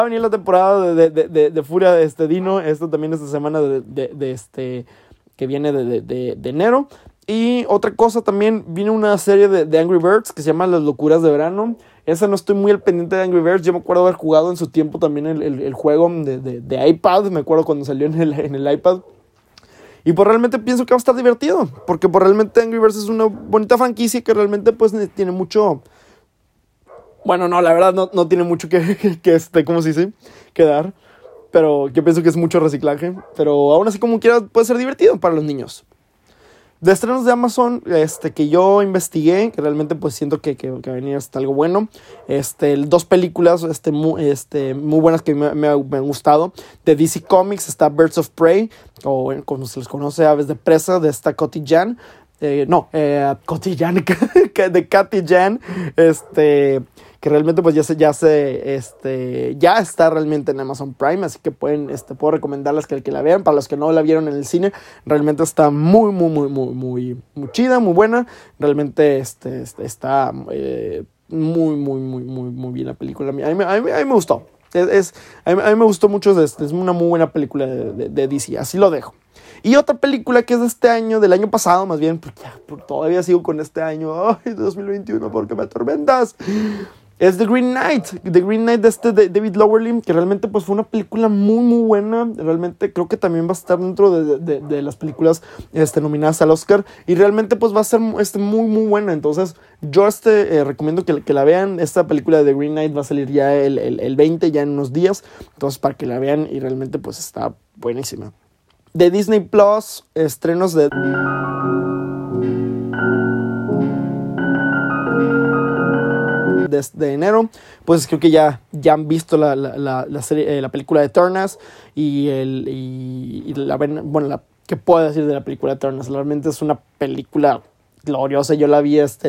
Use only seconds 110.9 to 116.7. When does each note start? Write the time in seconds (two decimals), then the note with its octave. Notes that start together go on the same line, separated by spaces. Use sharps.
110.92 C#3 F#3 C#4 F#6
111.14 F6
111.26 D#6
111.44 C#6
111.60 C#3 F#3 C#4 D#6
112.30 A#2 F#3 C#4
112.93 F#6
112.99 A#2 F#3 C#4 F6
113.68 C#3 F3 G#3 C#4
114.37 C#3 F3 G#3 C#4 F#6
114.55 F#6
114.72 F6
114.90 D#6
115.06 C#3 F3 A#3 C#4 F6
115.30 F6
115.45 F6
115.53 D#6
115.68 F#6
115.76 C#3 F3 A#3 C#4 F6
115.94 F#6
116.10 F#6
116.28 F#6
116.45 D#3 F#3 C#4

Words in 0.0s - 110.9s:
venir la temporada de, de, de, de Furia de este Dino. Esto también esta semana de, este que viene de, enero. Y otra cosa también, viene una serie de, Angry Birds que se llama Las Locuras de Verano. Esa no estoy muy al pendiente de Angry Birds. Yo me acuerdo haber jugado en su tiempo también el, el, juego de, de, iPad. Me acuerdo cuando salió en el, en el iPad. Y pues realmente pienso que va a estar divertido. Porque pues realmente Angry Birds es una bonita franquicia que realmente pues tiene mucho... Bueno, no, la verdad no, no tiene mucho que, que, este, ¿cómo se dice? Que dar. Pero yo pienso que es mucho reciclaje. Pero aún así como quiera puede ser divertido para los niños. De estrenos de Amazon, este, que yo investigué, que realmente pues siento que, que, va hasta algo bueno. Este, dos películas este, muy, este, muy buenas que me, me, han gustado. De DC Comics está Birds of Prey, o como se les conoce, Aves de Presa, de esta Coti Jan. Eh, no, eh, Coti Jan, de Katy Jan. Este que realmente pues ya se, ya se, este, ya está realmente en Amazon Prime, así que pueden, este, puedo recomendarles que, que la vean, para los que no la vieron en el cine, realmente está muy, muy, muy, muy, muy, muy chida, muy buena, realmente, este, este está eh, muy, muy, muy, muy, muy bien la película, a mí, a mí, a mí, me gustó, es, a, mí, me gustó mucho, es, es una muy buena película de, de, DC, así lo dejo. Y otra película que es de este año, del año pasado más bien, porque, porque todavía sigo con este año, ay, 2021, porque me atormentas es The Green Knight. The Green Knight de este de David Lowerly, que realmente pues fue una película muy muy buena. Realmente creo que también va a estar dentro de, de, de las películas este, nominadas al Oscar. Y realmente pues va a ser este, muy muy buena. Entonces yo este, eh, recomiendo que, que, la vean. Esta película de The Green Knight va a salir ya el, el, el 20, ya en unos días. Entonces para que la vean y realmente pues está buenísima de Disney Plus, estrenos de,